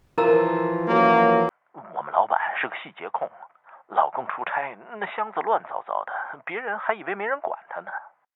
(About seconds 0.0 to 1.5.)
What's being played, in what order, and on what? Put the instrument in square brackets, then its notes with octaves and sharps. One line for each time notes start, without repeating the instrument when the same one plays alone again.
[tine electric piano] E3 F3 F4 [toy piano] A#4 A#5 E6
[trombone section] F#2 F#3 A#3